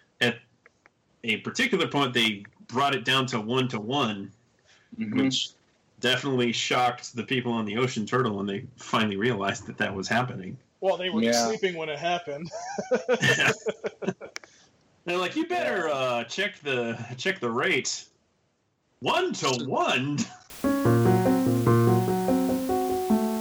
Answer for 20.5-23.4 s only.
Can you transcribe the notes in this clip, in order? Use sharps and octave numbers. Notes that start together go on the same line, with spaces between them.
C#4
A#2
F#3
C4
A#2
A#2
F#3
F#3
C4
C4
F#4
F#4
A3